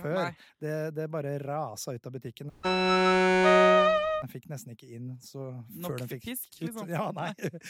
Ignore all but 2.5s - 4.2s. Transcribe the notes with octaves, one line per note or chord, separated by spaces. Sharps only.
F#3 E6
D#5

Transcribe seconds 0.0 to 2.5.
før. Det, det bare rasa ut av butikken.